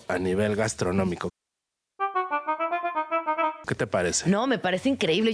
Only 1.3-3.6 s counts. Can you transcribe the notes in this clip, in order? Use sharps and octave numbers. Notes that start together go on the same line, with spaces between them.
G4
F#4
D4
D#4
E4
F4
F4
D#4
E4
D#4
E4
D#4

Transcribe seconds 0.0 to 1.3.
a nivel gastronómico.